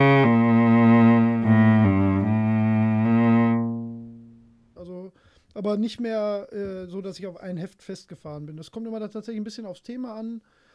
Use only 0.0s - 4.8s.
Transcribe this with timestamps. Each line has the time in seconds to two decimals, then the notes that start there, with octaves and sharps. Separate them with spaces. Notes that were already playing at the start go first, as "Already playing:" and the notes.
Already playing: C#3
0.24 A#2
1.44 A2
1.84 G2
2.24 A2
3.04 A#2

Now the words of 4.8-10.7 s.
Also, aber nicht mehr äh, so, dass ich auf ein Heft festgefahren bin. Das kommt immer da tatsächlich ein bisschen aufs Thema an.